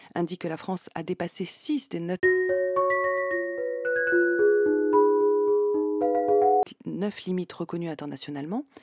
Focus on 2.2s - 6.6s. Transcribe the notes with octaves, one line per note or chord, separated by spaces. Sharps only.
F#4 A#6
C#5
C#5 C#6
B6
C#5 A#6
B6
F4 A#6
B4
B4 F#6
G#6
F4 F#6
G#4
D#4
G#4 B5
G#4
G#4
D#4
B4 F5
F5
G#4 F5
F#5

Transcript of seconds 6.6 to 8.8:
neuf limites reconnues internationalement.